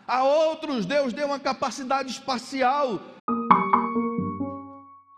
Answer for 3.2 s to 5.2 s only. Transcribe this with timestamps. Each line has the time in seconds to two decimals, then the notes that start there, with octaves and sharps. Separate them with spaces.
3.28 A#3 D#6
3.50 G3 C#6
3.73 A#3 C#6
3.95 A#3
4.18 G2
4.40 C#4